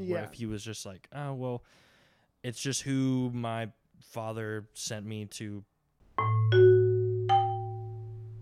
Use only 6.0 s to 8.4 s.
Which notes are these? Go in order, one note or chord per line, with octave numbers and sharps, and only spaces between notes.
A2
F#4
G5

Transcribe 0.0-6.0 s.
Where Yeah. if he was just like, oh well, it's just who my father sent me to